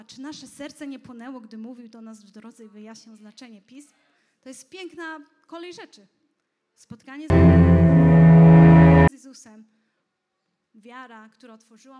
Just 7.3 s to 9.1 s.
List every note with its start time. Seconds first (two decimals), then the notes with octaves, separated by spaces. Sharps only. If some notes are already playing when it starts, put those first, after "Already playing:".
Already playing: F2 C3 E3 C4
7.92 E2 C#3 E3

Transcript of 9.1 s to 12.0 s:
z Jezusem, wiara, która otworzyła